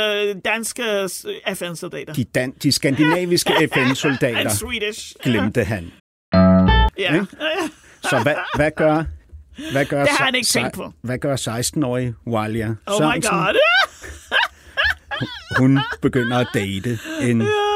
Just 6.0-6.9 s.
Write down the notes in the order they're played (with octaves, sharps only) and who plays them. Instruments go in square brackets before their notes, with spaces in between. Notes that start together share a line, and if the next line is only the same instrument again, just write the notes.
[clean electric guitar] F#2 [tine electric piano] E5
[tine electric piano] A#1 [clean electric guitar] A4